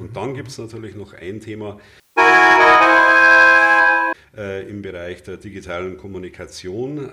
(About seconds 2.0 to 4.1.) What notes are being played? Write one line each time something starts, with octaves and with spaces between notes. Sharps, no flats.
E4 F#4 A#4 G#5
E4 D#5 F#5
E4 C5 G#5